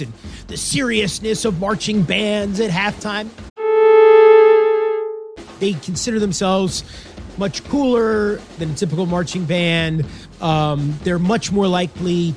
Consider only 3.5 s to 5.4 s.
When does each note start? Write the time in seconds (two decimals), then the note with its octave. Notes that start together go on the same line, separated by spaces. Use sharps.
3.62 G#4 A4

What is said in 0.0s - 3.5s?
and the seriousness of marching bands at halftime.